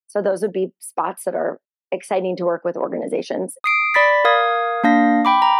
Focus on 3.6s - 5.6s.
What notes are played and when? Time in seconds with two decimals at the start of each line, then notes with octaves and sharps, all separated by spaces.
3.64 D#6 C7 D7
3.94 D5 B5 A6 B6
4.25 A#4 F5 D#6 G#6
4.84 A#3 D4 F5 A#6
5.25 G5 B5 D6
5.42 A#5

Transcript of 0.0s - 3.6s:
So those would be spots that are exciting to work with organizations.